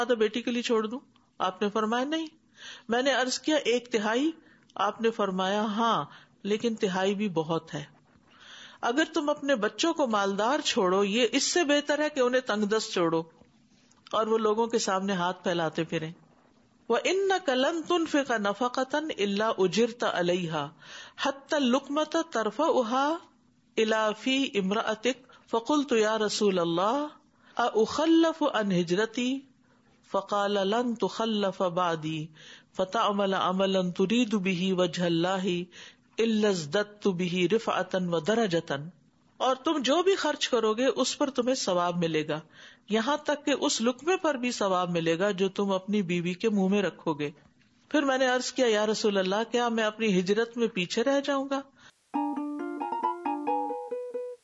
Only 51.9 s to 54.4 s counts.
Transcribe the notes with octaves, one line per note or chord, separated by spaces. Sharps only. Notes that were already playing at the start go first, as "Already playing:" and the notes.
D4 G#5 A#5
D4
F4
F4 G#5 A#5
A#5
F4 A5 B5
D4 G#5 A#5
B4 G#5 A#5
B4
B4
B4